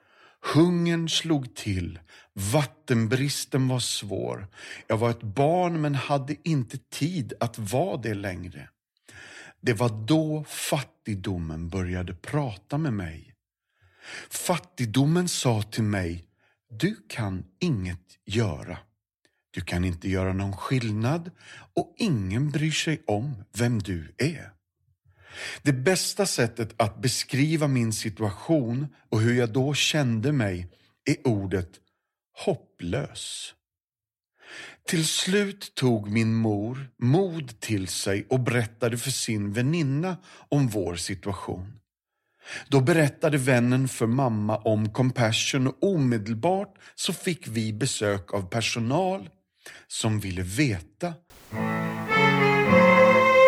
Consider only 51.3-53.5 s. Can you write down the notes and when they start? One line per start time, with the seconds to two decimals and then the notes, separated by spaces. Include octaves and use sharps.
51.51 A2 E3
52.09 C#3 F#3 A4
52.38 G#4
52.66 A2 F#3 C5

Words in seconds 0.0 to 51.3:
Hungern slog till, vattenbristen var svår. Jag var ett barn men hade inte tid att vara det längre. Det var då fattigdomen började prata med mig. Fattigdomen sa till mig, du kan inget göra. Du kan inte göra någon skillnad och ingen bryr sig om vem du är. Det bästa sättet att beskriva min situation och hur jag då kände mig är ordet hopplös. Till slut tog min mor mod till sig och berättade för sin väninna om vår situation. Då berättade vännen för mamma om Compassion och omedelbart så fick vi besök av personal som ville veta